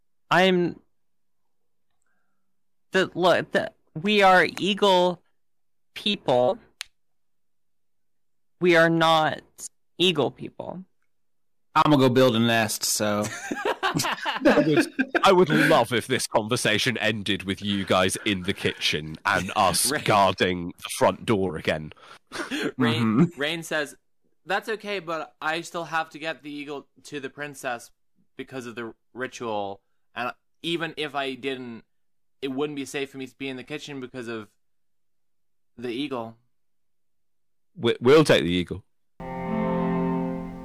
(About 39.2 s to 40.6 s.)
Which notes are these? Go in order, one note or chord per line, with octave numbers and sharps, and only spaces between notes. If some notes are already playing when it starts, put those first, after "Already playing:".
Already playing: C3 F3
A3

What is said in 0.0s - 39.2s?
I'm. The look. The, we are eagle people. We are not eagle people. I'm gonna go build a nest. So I would, I would love if this conversation ended with you guys in the kitchen and us Right. guarding the front door again. Rain mm-hmm. Rain says, "That's okay, but I still have to get the eagle to the princess because of the ritual, and even if I didn't, it wouldn't be safe for me to be in the kitchen because of the eagle. We, we'll take the eagle.